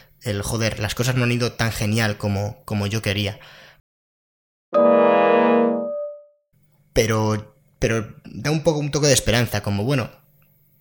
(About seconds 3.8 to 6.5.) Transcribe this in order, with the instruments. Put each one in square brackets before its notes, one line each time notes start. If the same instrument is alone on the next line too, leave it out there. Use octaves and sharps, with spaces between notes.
[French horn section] E3 G#3 A#3 [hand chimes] D5 D#6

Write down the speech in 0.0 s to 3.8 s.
el joder, las cosas no han ido tan genial como, como yo quería.